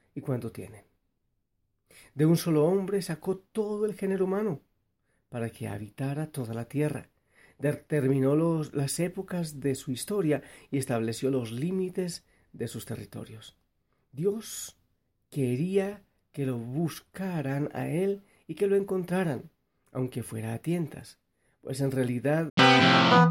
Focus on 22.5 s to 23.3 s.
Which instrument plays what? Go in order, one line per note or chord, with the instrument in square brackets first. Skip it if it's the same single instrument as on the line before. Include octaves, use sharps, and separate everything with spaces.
[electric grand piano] C3 [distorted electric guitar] B3 [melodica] G5
[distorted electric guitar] A2 F3
[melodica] B3 B4